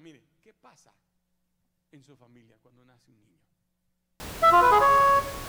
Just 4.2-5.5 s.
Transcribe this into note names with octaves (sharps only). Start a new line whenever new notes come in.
E5
F4
B4
G#4
C#5